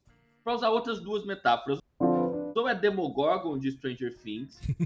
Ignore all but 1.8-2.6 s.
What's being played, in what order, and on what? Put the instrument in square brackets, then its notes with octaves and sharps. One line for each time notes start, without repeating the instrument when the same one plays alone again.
[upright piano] D3 F3 C4 F4 [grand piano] D5
[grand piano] B4
D4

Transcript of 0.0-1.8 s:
para usar outras duas metáforas.